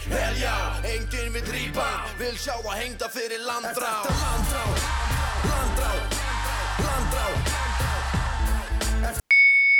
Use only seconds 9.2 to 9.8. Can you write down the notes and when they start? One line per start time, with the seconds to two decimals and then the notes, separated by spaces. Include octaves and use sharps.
9.31 C#7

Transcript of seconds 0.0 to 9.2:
Helja, enginn við drýpa Vil sjá að hengda fyrir landrá. Er þetta landrá, landrá, landrá. Er